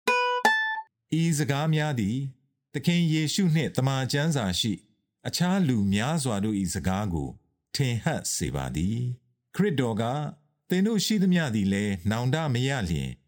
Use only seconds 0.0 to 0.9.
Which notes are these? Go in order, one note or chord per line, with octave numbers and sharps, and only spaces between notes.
B4
A5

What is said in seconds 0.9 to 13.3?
ဤစကားများသည်သခင်ယေရှုနှင့်တမန်ကျမ်းစာရှိအခြားလူများစွာတို့၏စကားကိုထင်ဟပ်စေပါသည်ခရစ်တော်ကသင်တို့ရှိသမျှသည်လည်းနောင်တမရလျင်